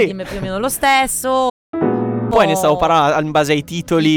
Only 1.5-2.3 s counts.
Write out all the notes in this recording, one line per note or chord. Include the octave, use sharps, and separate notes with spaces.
E4
A#1 A#2 G#3 B3 F#4